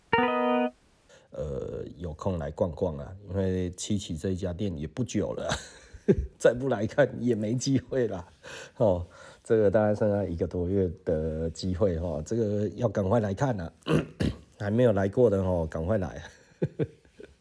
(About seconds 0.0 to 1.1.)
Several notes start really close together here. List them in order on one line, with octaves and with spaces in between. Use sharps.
A#4 B3 B4 D#5